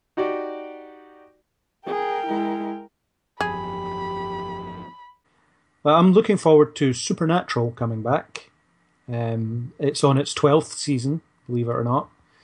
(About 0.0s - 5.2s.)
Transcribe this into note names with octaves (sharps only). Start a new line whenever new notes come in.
D#4 F#4 G4 D5
G#4 A#4 G5
G#3 E4
G1 F2 G4 G#4 B5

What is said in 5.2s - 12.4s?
Well, I'm looking forward to Supernatural coming back. Um, it's on its 12th season, believe it or not.